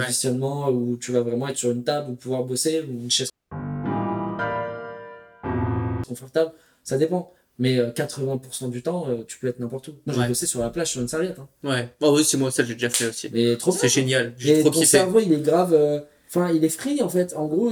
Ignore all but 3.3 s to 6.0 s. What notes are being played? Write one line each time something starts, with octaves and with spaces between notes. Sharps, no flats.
G1
A#2 E3 G3 D#4
A#4 D5 F5 B5 F6 G6
A1 F2 B2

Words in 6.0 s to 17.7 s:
confortable. Ça dépend. Mais euh, 80% du temps, euh, tu peux être n'importe où. Moi, j'ai Ouais. bossé sur la plage sur une serviette. Hein. Ouais. Oh oui, c'est moi, ça, j'ai déjà fait aussi. Mais trop. C'est génial. J'ai trop ton kiffé. cerveau, il est grave. euh, Enfin, il est free, en fait, en gros.